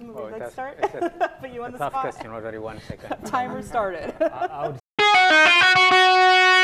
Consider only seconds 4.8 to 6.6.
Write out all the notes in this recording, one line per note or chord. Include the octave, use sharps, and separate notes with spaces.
G#4
F#4
D#4
F4
F#4
F#4
F#4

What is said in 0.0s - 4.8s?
to move oh, like start? Put you on the tough spot. question already, one second. Timer started. I, I, would